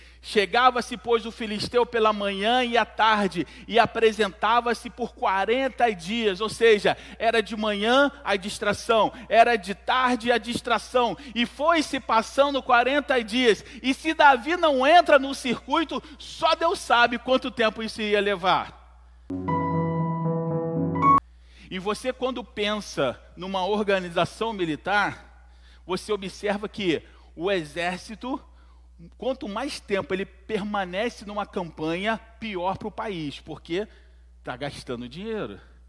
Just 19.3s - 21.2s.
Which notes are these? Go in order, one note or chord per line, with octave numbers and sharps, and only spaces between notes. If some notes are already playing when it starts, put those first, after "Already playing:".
Already playing: F#2
E3 B5
E3
E3
E3
E3
F#2
B5
D3 C#6